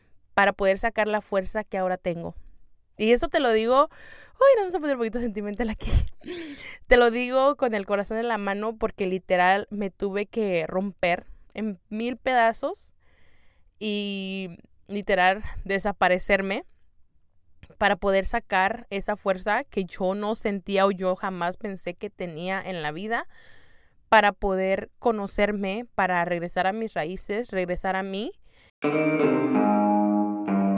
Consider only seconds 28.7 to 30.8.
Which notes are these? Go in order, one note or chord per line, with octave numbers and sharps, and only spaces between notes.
D3
D#3
D3
C3
G#2
G2